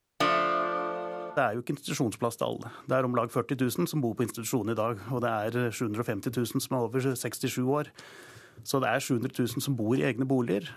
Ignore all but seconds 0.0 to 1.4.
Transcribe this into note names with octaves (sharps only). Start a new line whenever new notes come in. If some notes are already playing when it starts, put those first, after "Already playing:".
F3 A3 D4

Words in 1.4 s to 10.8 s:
det er jo ikke institusjonsplass til alle. Det er om lag 40 000 som bor på institusjon i dag, og det er 750 000 som er over 67 år. Så det er 700 000 som bor i egne boliger,